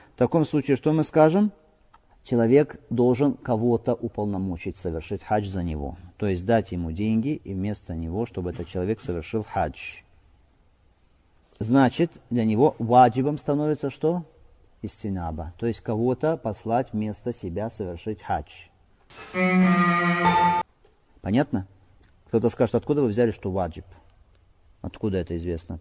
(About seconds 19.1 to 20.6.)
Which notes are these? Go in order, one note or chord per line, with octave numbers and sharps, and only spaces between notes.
F#3
F3
A5